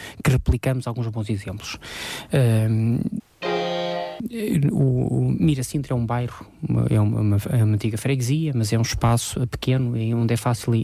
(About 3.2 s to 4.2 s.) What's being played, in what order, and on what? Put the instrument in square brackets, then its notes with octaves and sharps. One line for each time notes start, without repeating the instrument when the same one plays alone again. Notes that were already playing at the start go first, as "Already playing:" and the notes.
[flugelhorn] F3 [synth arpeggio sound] F4 G#4 [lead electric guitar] C5 F5 [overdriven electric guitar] D#5 G5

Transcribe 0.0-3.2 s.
que replicamos alguns bons exemplos. Eh,